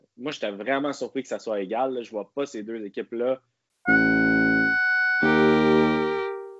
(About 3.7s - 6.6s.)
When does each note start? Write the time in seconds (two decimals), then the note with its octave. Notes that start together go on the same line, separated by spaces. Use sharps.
3.88 A1 F#5
5.23 D#2 G4 A#4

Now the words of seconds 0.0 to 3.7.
moi, j'étais vraiment surpris que ça soit égal. Je Je vois pas ces deux équipes-là